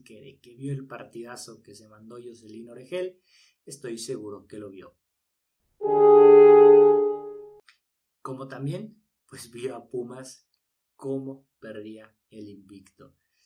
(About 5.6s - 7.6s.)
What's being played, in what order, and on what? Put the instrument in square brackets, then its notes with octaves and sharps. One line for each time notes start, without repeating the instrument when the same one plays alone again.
[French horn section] D3 G4 G#4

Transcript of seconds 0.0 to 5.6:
que de que vio el partidazo que se mandó Jocelyn Oregel, estoy seguro que lo vio.